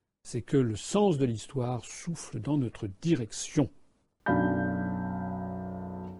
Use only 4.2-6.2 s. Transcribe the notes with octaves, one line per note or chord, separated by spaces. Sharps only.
B1 F#2 D4 F5 B5 G6